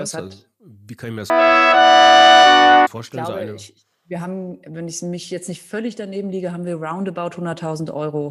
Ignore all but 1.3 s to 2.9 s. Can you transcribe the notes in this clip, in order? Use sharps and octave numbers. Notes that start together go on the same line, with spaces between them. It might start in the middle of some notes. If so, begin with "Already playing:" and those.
Already playing: B3 E4
C#5 E5
B3 E4 D5 F#5
B3 D4 F#4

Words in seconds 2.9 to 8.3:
vorstellen? Glaube, so ich, wir haben, wenn ich mich jetzt nicht völlig daneben liege, haben wir roundabout 100.000 Euro